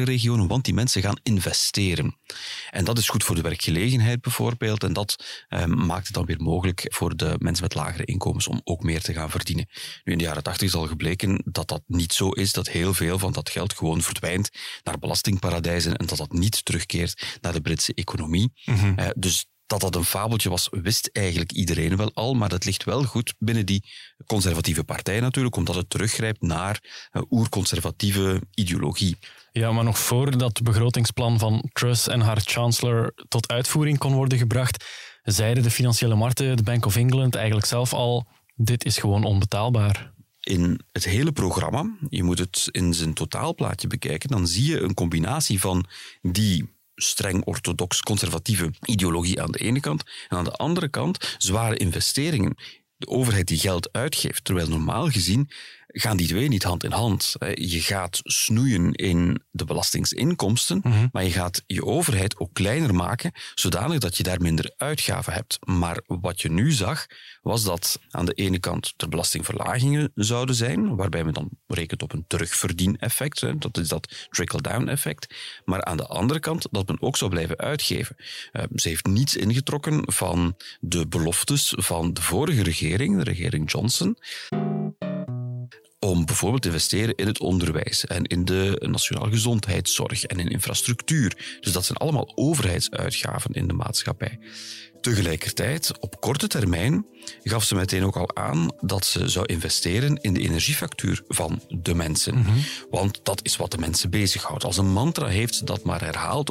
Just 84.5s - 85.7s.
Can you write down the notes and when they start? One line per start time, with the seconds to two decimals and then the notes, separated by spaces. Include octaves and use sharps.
84.52 D#3 G#3 B3 F#4 G4 F5
85.02 D3 F#3 D5 D#5
85.28 B2